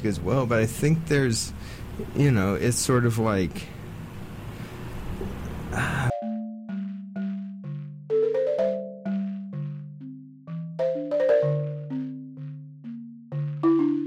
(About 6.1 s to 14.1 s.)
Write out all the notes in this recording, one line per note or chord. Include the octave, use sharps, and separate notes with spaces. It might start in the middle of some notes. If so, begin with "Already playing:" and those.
Already playing: D5 F5
A3
G3
G3
D3
C4 A4
A#4
C5
D5
G3 C5 E5
G3
D3
C4
E3
C5 E5
D4
D5
C5
A#4 D5
D3
C4
D3
A#3
D3
E4
D4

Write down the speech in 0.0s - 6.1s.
as well. But I think there's, you know, it's sort of like. Uh,